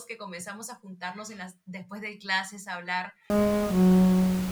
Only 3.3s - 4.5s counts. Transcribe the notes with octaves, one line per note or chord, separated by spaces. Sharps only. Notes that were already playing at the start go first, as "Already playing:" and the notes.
Already playing: G#3
F#3